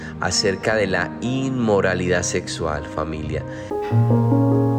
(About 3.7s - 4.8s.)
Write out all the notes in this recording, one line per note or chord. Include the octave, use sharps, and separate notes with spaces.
G#4
A#2
A#3
C#4
G#4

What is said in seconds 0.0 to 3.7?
acerca de la inmoralidad sexual, familia.